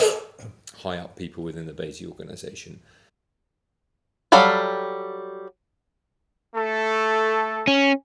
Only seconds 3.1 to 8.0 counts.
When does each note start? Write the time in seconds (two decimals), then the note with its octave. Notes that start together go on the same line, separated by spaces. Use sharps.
4.32 F#3 G3 A4 F5 B5
6.55 A3 A4
7.67 C#4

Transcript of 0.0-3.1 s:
high up people within the BASI organisation